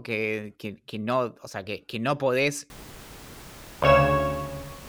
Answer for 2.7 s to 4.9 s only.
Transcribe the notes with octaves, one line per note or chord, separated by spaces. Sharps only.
D2 C#3 C#5 E7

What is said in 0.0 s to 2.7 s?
que, no, o sea, que, no podés,